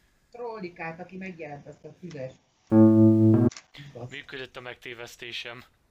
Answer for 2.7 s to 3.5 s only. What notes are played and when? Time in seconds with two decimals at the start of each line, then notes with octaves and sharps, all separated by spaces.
2.72 A2
3.34 B2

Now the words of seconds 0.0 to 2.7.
trollikát, aki megjelent, azt a füves.